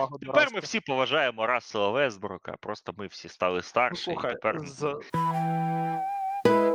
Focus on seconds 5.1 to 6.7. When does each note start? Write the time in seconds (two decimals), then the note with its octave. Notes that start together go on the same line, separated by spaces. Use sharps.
5.14 E3 B5
5.33 G5
6.45 G#3 E4 B4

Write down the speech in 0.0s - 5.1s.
тепер ми всі поважаємо Рассела Весбрука, просто ми всі стали Ну, старші. слухай, і тепер за,